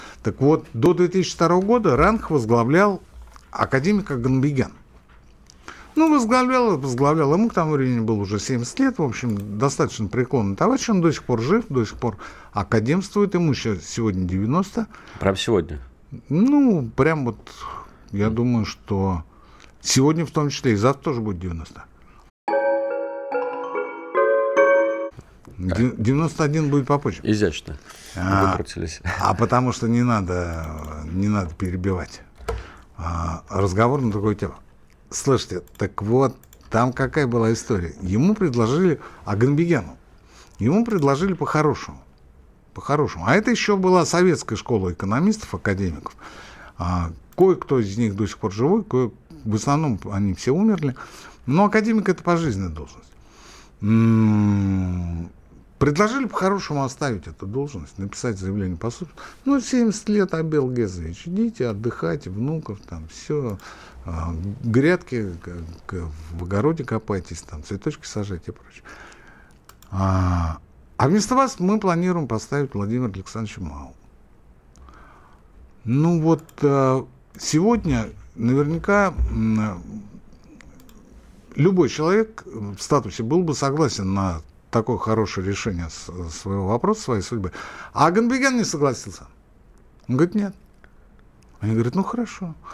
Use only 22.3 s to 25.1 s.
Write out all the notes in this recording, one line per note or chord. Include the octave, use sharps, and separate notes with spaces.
E4 G#4 C#5 G#5
E4 G#4 B4
C#4 E4 B4 G#5
B5
B5
C#6
E4 G#4 B4
F#4 A4 C#5
E4 G#4 C#5 C#6